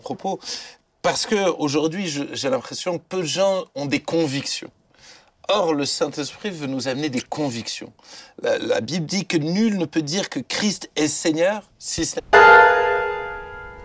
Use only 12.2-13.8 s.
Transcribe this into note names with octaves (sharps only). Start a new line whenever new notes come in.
G#4 A#4 B4 F5 A5 F#6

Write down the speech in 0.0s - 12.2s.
propos, parce que aujourd'hui, j'ai l'impression que peu de gens ont des convictions. Or, le Saint-Esprit veut nous amener des convictions. La, la Bible dit que nul ne peut dire que Christ est Seigneur si ce